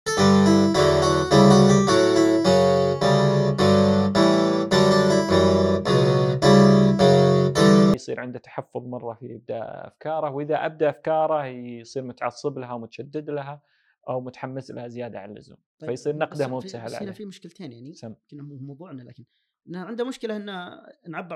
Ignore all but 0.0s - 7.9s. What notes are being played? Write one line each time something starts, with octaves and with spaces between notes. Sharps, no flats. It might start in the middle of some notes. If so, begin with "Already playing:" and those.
A4
G2 D3 G3 G4
E4
E2 D3 F#3 E4
F#4
D2 C#3 G3 E4
F#4
G4
A2 F#3 F#4
E4
F#2 C#3 F#3 C#4
D2 C#3 G3
G2 D3 F#3
A2 E3 G3
F#2 D3 G3 D4
D4
E4
F#2 E3 G3
C#2 B2 F#3
D2 C#3 G3 E4
F#2 C#3 F#3
E2 D3 G3 A4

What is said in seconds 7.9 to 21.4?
يصير عنده تحفظ مرة في إبداء أفكاره وإذا ابدا أفكاره يصير متعصب لها ومتشدد لها أو متحمس لها زيادة عن اللزوم طيب، فيصير نقده مو بسهل عليه. في مشكلتين يعني سم. كنا مو موضوعنا لكن عنده مشكلة انه نعبر